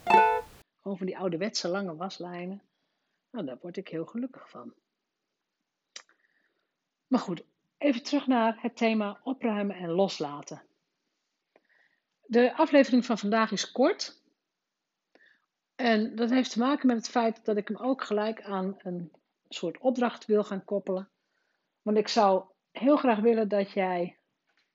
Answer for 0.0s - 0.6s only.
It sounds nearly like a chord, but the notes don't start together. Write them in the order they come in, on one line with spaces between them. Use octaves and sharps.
F5 A5 A4 B4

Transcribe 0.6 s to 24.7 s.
Gewoon van die ouderwetse lange waslijnen. Nou, daar word ik heel gelukkig van. Maar goed, even terug naar het thema opruimen en loslaten. De aflevering van vandaag is kort. En dat heeft te maken met het feit dat ik hem ook gelijk aan een soort opdracht wil gaan koppelen. Want ik zou heel graag willen dat jij